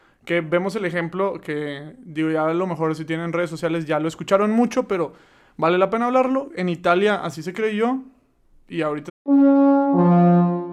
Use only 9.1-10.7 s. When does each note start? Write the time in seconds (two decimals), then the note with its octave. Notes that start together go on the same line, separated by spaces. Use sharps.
9.29 C#4
9.95 F3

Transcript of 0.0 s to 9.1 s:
Que vemos el ejemplo que, digo, ya a lo mejor si tienen redes sociales ya lo escucharon mucho, pero vale la pena hablarlo. En Italia así se creyó y ahorita